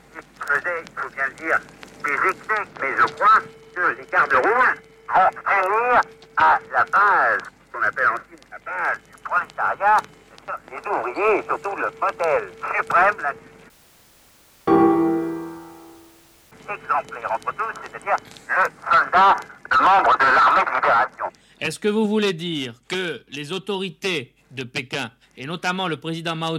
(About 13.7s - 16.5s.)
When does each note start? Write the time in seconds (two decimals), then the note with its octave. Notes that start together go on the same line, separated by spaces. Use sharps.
14.67 E2 E3 G4 A#4 C#6 D6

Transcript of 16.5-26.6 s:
exemplaire entre tous, c'est-à-dire le soldat, le membre de l'armée de libération. Est-ce que vous voulez dire que les autorités de Pékin, et notamment le président Mao